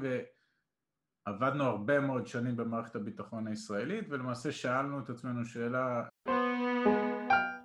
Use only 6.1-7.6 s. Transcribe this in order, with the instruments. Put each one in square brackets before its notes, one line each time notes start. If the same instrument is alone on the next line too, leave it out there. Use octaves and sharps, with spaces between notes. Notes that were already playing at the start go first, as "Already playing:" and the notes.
[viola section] B3 [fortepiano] C5
[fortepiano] G#3
G5 F6